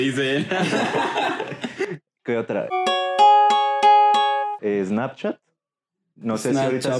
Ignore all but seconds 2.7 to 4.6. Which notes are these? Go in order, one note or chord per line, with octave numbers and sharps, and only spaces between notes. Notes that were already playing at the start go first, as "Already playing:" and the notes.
Already playing: F#4 D6
C#5
G#4
C#5
G#4
C#5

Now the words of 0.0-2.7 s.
dice él. ¿Qué otra?